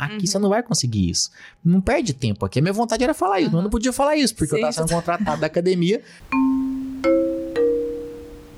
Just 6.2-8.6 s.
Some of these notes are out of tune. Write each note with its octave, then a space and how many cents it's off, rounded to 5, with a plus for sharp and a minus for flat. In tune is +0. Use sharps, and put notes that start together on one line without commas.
C4 +20 A#5 -45
E4 +0 C5 +45
D4 +0 A#4 +30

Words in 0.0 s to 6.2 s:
Aqui uhum. você não vai conseguir isso. Não perde tempo aqui. A minha vontade era falar isso, uhum. mas eu não podia falar isso, porque Sim, eu estava sendo contratado da academia